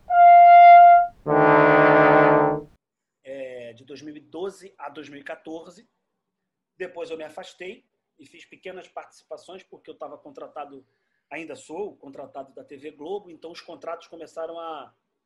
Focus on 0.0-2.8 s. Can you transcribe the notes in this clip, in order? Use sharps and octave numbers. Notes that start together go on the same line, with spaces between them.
F5
D2 D3 D#3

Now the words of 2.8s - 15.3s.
é, de 2012 a 2014 depois eu me afastei e fiz pequenas participações porque eu estava contratado, ainda sou contratado da TV Globo, então os contratos começaram a,